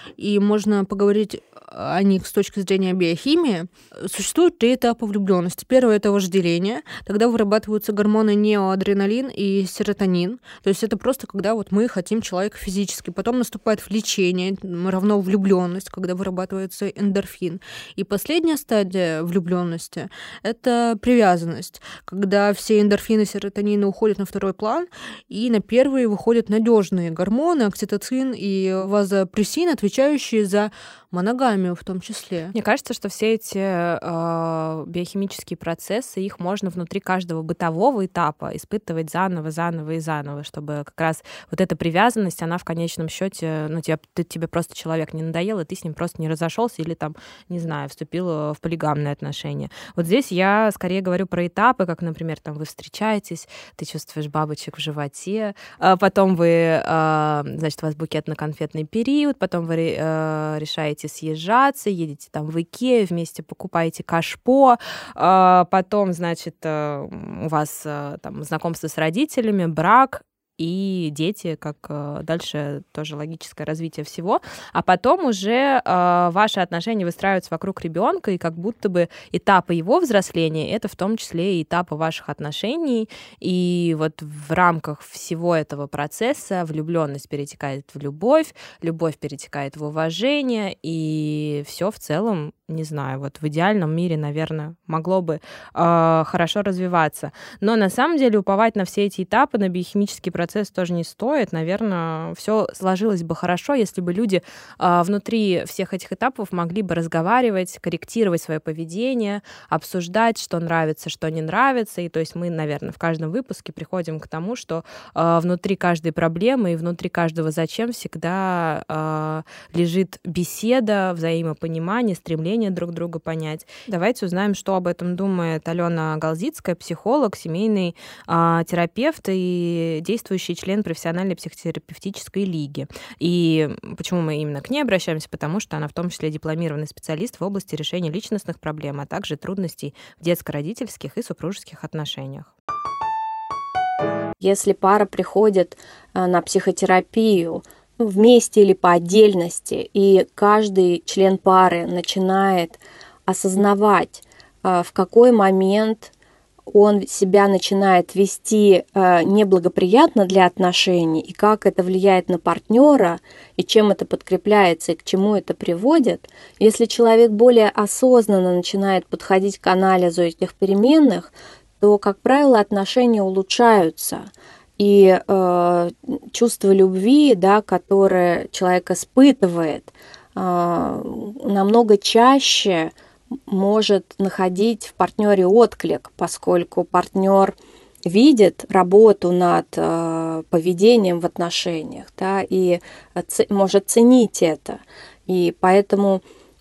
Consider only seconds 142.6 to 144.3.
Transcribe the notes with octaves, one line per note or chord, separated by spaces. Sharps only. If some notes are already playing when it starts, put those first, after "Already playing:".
D6
C#6
A5
C#6
F#5
A2 E3 G#3 D5